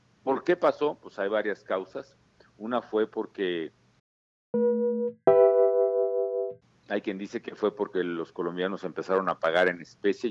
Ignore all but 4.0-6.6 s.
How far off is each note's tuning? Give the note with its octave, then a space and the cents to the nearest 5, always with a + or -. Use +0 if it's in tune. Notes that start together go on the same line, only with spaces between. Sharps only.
A3 +0 B4 -45
G4 +0 B4 +0 E5 +5